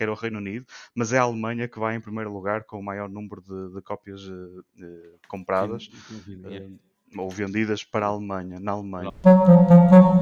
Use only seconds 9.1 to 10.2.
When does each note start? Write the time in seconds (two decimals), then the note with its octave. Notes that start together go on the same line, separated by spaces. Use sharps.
9.26 F#3
9.48 F3
9.70 F3
9.92 F#3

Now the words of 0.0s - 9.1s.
era o Reino Unido mas é a Alemanha que vai em primeiro lugar com o maior número de, de cópias eh, compradas É, ou vendidas para a Alemanha, na Alemanha.